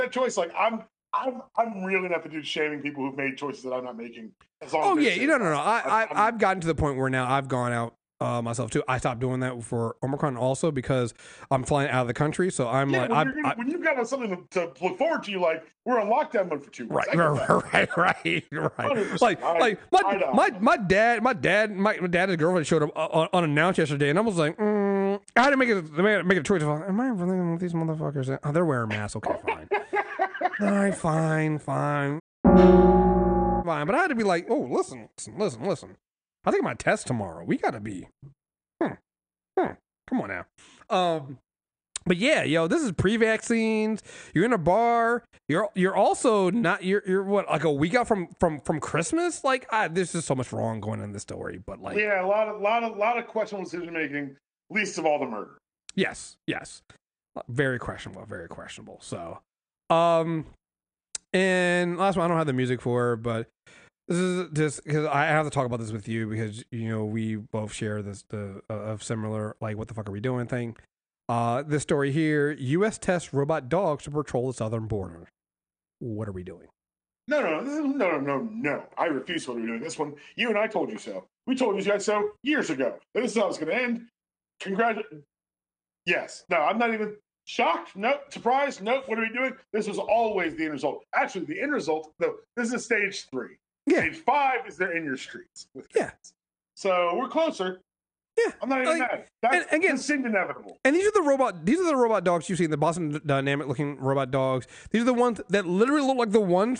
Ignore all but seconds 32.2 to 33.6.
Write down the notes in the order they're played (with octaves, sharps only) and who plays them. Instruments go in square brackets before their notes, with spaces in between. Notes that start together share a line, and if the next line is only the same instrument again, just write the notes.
[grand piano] A#1 A#2 F#3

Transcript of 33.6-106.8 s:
fine. But I had to be like, oh, listen, listen, listen, listen. I think my test tomorrow. We got to be. Come on now. Um. But yeah, yo, this is pre-vaccines. You're in a bar. You're you're also not. You're you're what like a week out from from from Christmas. Like, I, there's just so much wrong going in this story. But like, Yeah, a lot of, lot of, lot of questionable decision making. Least of all the murder. Yes, yes. Very questionable, very questionable. So, um, and last one, I don't have the music for, but this is just because I have to talk about this with you because you know we both share this the uh, of similar like what the fuck are we doing thing. Uh, this story here: U.S. tests robot dogs to patrol the southern border. What are we doing? No, no, no, no, no, no. I refuse what we're doing. This one, you and I told you so. We told you guys so years ago. This is how it's going to end. Congratulations. Yes. No, I'm not even shocked. No. Surprised. No. What are we doing? This was always the end result. Actually, the end result, though, this is stage three. Yeah. Stage five is they're in your streets with Yeah. kids. So we're closer. Yeah. I'm not even Like, mad. That and again- seemed inevitable. And these are the robot. These are the robot dogs you see. The Boston Dynamic looking robot dogs. These are the ones that literally look like the ones